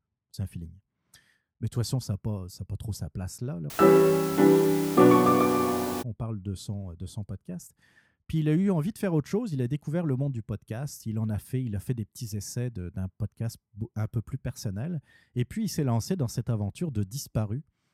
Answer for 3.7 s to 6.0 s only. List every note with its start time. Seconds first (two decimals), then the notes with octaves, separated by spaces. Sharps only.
3.79 E3 G3 C#4 E6
4.38 E3 G3 D4
4.97 B2 F#3 B3 D4 D6
5.11 C#6
5.26 D6
5.40 D6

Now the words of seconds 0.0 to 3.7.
C'est un feeling. Mais de toute façon, ça n'a pas, pas trop sa place là, là.